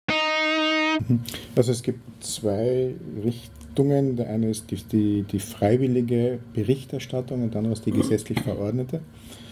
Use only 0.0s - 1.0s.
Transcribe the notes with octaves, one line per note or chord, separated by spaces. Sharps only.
D#4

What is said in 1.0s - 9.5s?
Mhm. Also es gibt zwei Richtungen. Der eine ist die, die, die freiwillige Berichterstattung und der andere ist die gesetzlich verordnete.